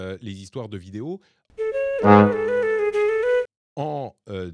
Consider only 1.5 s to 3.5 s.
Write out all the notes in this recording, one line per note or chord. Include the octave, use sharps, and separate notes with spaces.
A4
C#5
A4
G#2 B4
A4
B4
A4
G#4
G#4
A4
B4